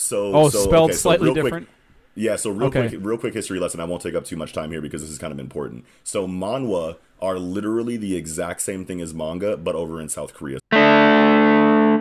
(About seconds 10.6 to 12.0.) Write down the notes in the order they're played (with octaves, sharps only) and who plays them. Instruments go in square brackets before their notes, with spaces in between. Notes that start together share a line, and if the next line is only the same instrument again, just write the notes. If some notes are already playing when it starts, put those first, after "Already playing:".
[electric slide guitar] A3 D4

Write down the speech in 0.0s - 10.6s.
So Oh, so, spelled okay, so slightly real quick- different. Yeah, so real Okay. quick, real quick history lesson. I won't take up too much time here because this is kind of important. So manhwa are literally the exact same thing as manga, but over in South Korea.